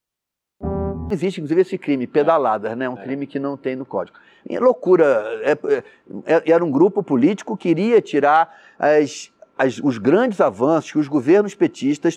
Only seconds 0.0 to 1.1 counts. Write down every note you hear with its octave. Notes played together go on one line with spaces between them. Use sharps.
D#1 E2 G3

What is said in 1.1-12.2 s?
existe, inclusive, esse crime, pedaladas, né? Um é. crime que não tem no código. E loucura. É, é, é, era um grupo político que queria tirar as, as, os grandes avanços que os governos petistas